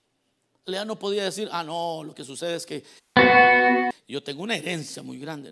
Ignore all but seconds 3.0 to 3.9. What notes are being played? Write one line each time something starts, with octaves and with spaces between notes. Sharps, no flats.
B3 F#4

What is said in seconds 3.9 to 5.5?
yo tengo una herencia muy grande.